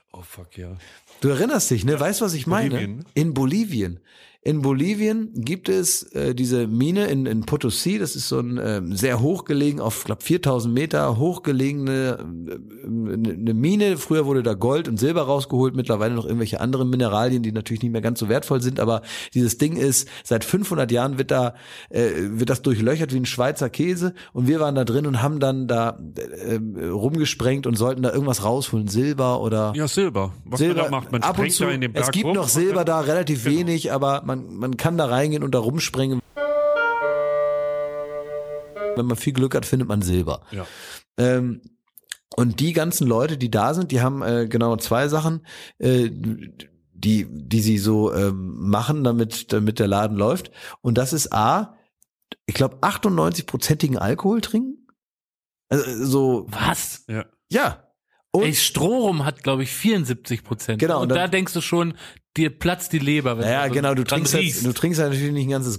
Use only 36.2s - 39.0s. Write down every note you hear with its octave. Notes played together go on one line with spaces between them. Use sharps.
D4
A#4
D3
G#3